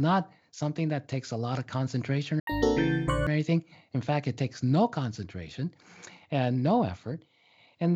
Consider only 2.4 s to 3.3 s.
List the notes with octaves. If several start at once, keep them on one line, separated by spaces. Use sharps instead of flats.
G#1 D4 A#5
A#3 C4 D4 F#4 A4
C#3 E3 G6 A6
A#1 D3 C5 D5 C#6 F#6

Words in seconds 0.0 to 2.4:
not something that takes a lot of concentration